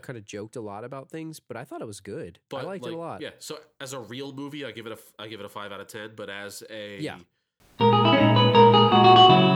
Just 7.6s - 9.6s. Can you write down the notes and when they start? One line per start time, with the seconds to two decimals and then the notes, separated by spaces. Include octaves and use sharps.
7.80 A#2 G#3 A#4
7.93 G#4
8.05 E4
8.13 C#4
8.17 A#2 G#3 D#4
8.36 B4
8.54 A#2 G#3 A#4
8.74 G#4
8.91 A#2 G#3 F#4
9.04 F#4
9.16 F#4
9.29 C#3 F#3 E4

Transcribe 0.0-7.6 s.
kind of joked a lot about things but i thought it was good but i liked like, it a lot Yeah, so as a real movie, I give it a I give it a five out of ten. But as a Yeah.